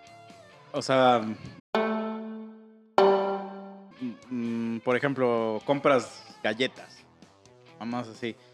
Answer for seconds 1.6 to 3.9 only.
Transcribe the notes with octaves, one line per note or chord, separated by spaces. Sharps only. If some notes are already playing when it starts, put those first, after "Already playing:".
A3
G3